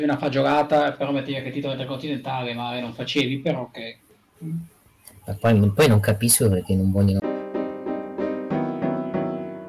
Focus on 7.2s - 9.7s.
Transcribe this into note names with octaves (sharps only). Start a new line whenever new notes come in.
G3 C4 D#4
G3 C4 D#4
G3 C4 D#4
G3 C4 D#4
D#3 F#3 B3 E4
D#3 F#3 B3 E4
D#3 F#3 B3 E4